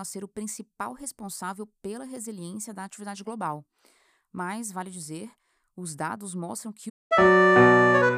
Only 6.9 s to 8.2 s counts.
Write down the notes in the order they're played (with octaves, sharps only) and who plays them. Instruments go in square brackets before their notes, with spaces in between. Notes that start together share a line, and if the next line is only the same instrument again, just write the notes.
[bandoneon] E5
[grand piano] F#3 [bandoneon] D5
[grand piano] B2
[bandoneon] C#5
B4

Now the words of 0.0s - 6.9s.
a ser o principal responsável pela resiliência da atividade global. Mas, vale dizer, os dados mostram que